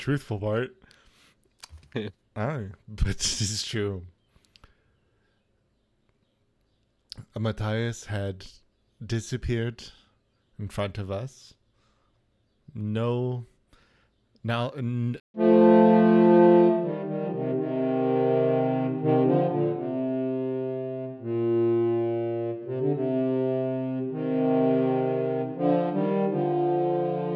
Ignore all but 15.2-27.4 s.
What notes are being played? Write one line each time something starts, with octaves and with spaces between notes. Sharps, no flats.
F3 A3
D#3 G3
D#3 G3
F3
C3 D#3
C3 D#3
C3 D#3
D3 F3
A#2 D3
C3
A#2
C3
D3
C3
C3 D#3
D3 F3
D#3 G3
D3 F3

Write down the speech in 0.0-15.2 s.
truthful part. Aye, but this is true. Matthias had disappeared in front of us. No, now n-